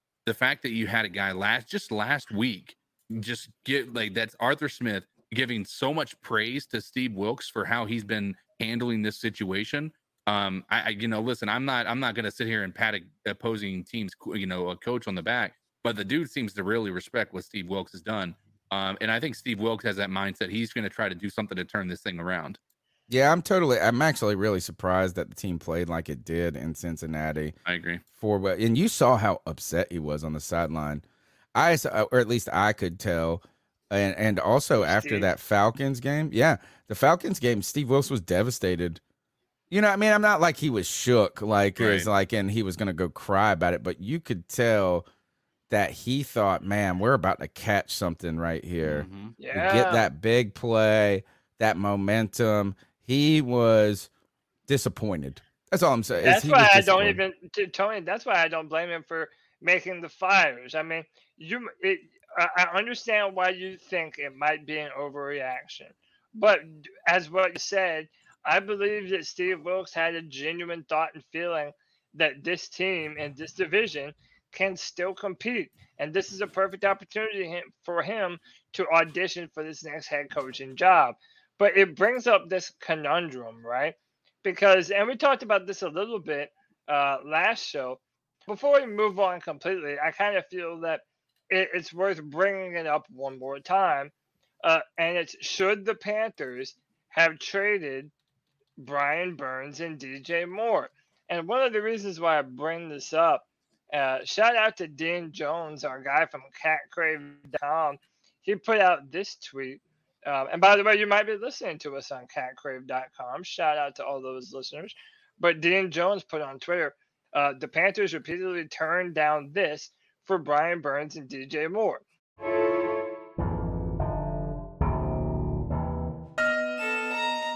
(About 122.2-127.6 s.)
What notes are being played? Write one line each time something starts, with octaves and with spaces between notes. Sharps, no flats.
E4 F4 A4 C#5
G#1 F2 A#2 E3
F1 D3
D1 A#1 C3
D#2 C3 E3
B3 D#5 F6 A#6
A4 E7
A#5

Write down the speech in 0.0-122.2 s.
the fact that you had a guy last just last week just get like that's Arthur Smith giving so much praise to Steve Wilks for how he's been handling this situation. Um, I, I you know, listen, I'm not I'm not gonna sit here and pat a, opposing teams, you know, a coach on the back, but the dude seems to really respect what Steve Wilks has done. Um, and I think Steve Wilks has that mindset. He's going to try to do something to turn this thing around. yeah I'm totally I'm actually really surprised that the team played like it did in Cincinnati I agree. for what and you saw how upset he was on the sideline i or at least i could tell and and also after that falcons game yeah the falcons game steve wilks was devastated you know i mean i'm not like he was shook like it was like and he was gonna go cry about it but you could tell that he thought man we're about to catch something right here Mhm. to yeah. get that big play, that momentum. He was disappointed. That's all I'm saying. That's why I don't even Tony. That's why I don't blame him for making the fires. I mean, you it, I understand why you think it might be an overreaction, but as what you said, I believe that Steve Wilks had a genuine thought and feeling that this team and this division can still compete. And this is a perfect opportunity for him to audition for this next head coaching job. But it brings up this conundrum, right? Because, and we talked about this a little bit uh, last show. Before we move on completely, I kind of feel that it, it's worth bringing it up one more time. Uh, and it's should the Panthers have traded Brian Burns and DJ Moore? And one of the reasons why I bring this up, uh, shout out to Dan Jones, our guy from catcrave.com. He put out this tweet. Um, and by the way, you might be listening to us on catcrave.com. Shout out to all those listeners. But Dean Jones put on Twitter, uh, the Panthers repeatedly turned down this for Brian Burns and DJ Moore.